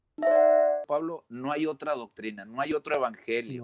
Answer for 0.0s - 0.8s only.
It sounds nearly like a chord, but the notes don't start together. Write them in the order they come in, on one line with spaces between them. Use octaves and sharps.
D#4 E5 C5 D5 F#5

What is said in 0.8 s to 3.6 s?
Pablo, no hay otra doctrina, no hay otro evangelio.